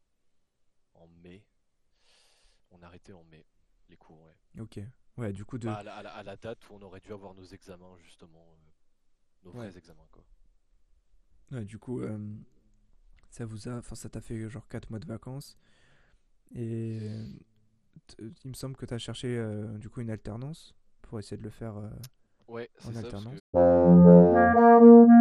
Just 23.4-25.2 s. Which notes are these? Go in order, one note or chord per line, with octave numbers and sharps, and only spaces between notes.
F2
F3
F2
A#3
A#3
A#3
A#3